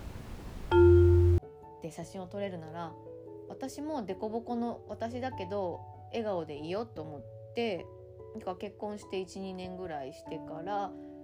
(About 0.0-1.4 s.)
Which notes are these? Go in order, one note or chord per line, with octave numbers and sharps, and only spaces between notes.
F2 F4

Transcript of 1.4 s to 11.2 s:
で写真を撮れるなら私も凸凹の私だけど笑顔でいいよと思って なんか結婚して12年ぐらいしてから